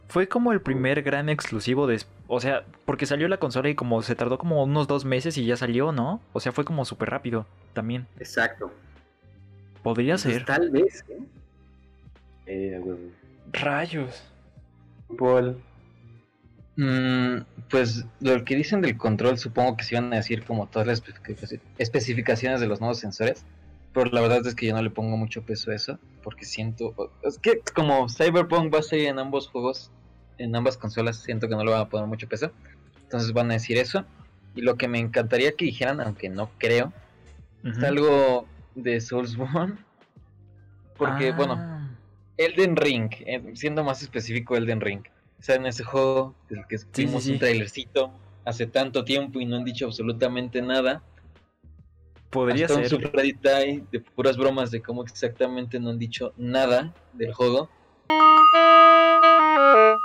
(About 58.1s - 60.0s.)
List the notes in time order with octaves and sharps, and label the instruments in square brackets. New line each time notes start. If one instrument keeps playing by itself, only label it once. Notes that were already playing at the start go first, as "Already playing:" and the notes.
Already playing: [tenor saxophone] D#4
[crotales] D#6
D#6
[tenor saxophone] E4
E4
D#4
C#4
A3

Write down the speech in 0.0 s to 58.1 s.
Fue como el primer gran exclusivo de... O sea, porque salió la consola y como se tardó como unos dos meses y ya salió, ¿no? O sea, fue como súper rápido también. Exacto. Podría ser. tal vez, ¿eh? Eh, a huevo. Rayos. Paul, Mm, pues lo que dicen del control, supongo que se van a decir como todas las especificaci- especificaciones de los nuevos sensores. Pero la verdad es que yo no le pongo mucho peso a eso. Porque siento. Es que como Cyberpunk va a salir en ambos juegos, en ambas consolas, siento que no le van a poner mucho peso. Entonces van a decir eso. Y lo que me encantaría que dijeran, aunque no creo, es algo de Soulsborne. Porque, Ah, bueno, Elden Ring, eh, siendo más específico Elden Ring. ¿Saben ese juego del que vimos sí. un trailercito hace tanto tiempo y no han dicho absolutamente nada? Podría Hasta un ser. subreddit hay de puras bromas de cómo exactamente no han dicho nada del juego.